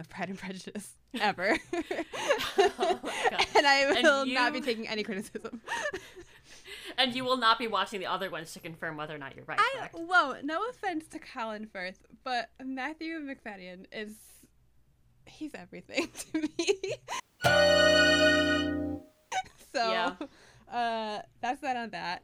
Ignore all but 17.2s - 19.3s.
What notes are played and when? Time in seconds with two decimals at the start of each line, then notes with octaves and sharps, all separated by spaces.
17.44 F2 D4 D#5 F5 F#6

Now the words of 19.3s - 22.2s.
so Yeah. uh that's that on that.